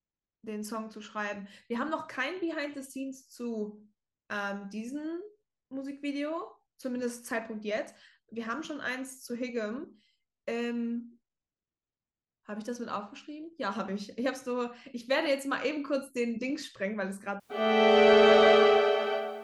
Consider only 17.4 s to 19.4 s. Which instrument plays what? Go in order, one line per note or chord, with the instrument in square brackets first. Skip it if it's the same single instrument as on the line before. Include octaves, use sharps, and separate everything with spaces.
[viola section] A3 G#4 D5 E5 F#5 G5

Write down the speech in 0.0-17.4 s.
den Song zu schreiben. Wir haben noch kein Behind the Scenes zu ähm, diesem Musikvideo, zumindest Zeitpunkt jetzt. Wir haben schon eins zu Higgum. Ähm, habe ich das mit aufgeschrieben? Ja, habe ich. Ich habe so, ich werde jetzt mal eben kurz den Dings sprengen, weil es gerade